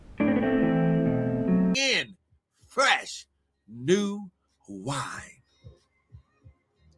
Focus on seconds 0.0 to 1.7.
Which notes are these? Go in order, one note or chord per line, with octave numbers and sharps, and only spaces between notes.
A2 D4
C4
B3
A3 C4
E3
B2
F#3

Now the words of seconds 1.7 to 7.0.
in fresh, new wine.